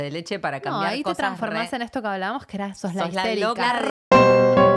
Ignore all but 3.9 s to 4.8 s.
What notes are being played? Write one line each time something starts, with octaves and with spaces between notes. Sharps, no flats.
B2 G3 C5
B2 G3 C#5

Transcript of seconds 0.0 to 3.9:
de leche para no, cambiar ahí te cosas transformás re- en esto que hablábamos, que era sos, la Sos la histérica.